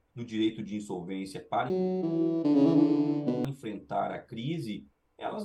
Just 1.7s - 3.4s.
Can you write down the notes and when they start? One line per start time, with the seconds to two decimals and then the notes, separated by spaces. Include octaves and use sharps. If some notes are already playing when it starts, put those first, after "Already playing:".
Already playing: F#3
2.02 E3
2.44 D3
2.54 C#3
2.65 E3
2.75 D3
3.27 B2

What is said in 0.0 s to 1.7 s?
do direito de insolvência para